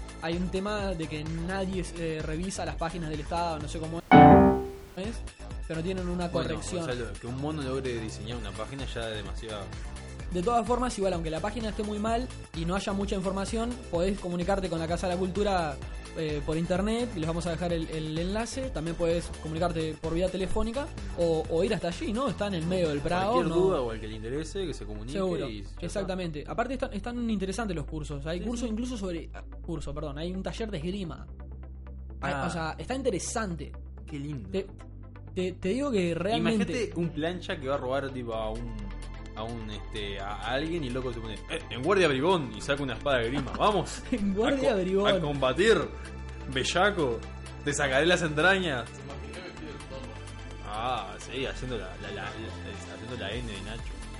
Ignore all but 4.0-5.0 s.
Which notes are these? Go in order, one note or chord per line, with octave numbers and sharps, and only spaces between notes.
F2 D3 F#5
C2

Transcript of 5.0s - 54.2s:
es, pero tienen una Bueno, corrección. o sea, lo- que un mono logre diseñar una página ya es demasiado. De todas formas, igual, aunque la página esté muy mal y no haya mucha información, podés comunicarte con la Casa de la Cultura eh, por internet y les vamos a dejar el, el enlace. También podés comunicarte por vía telefónica o, o ir hasta allí, ¿no? Está en el medio del Prado. Cualquier ¿no? duda o al que le interese, que se comunique. Seguro, y está. exactamente. Aparte están, están interesantes los cursos. Hay cursos incluso sobre... ah, Curso, perdón. Hay un taller de esgrima. Ah. O sea, está interesante. Qué lindo. Te, te, te digo que realmente. Imagínate un plancha que va a robar tipo a un a un este a alguien y el loco se pone "Eh, en guardia bribón y saca una espada de grima. Vamos. En guardia a, co- bribón. a combatir. Bellaco. Te sacaré las entrañas. Ah, sí, haciendo la, la, la- la- haciendo la N de Nacho.